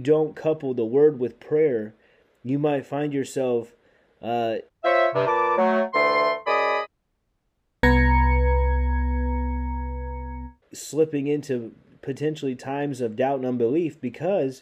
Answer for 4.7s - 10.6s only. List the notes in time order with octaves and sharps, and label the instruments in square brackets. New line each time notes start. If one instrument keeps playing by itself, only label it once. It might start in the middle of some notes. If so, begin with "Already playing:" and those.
[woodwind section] F4 C5 C#5 E5
G2 C3
A#2 B4 A5 D6
F#3 A3
D2 E3 A3 C6
F#2 G#4 D5 D#5 B5 D#6
[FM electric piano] C2 B3 B4 A#5 G#6 C#7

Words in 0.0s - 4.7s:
don't couple the Word with prayer, you might find yourself uh,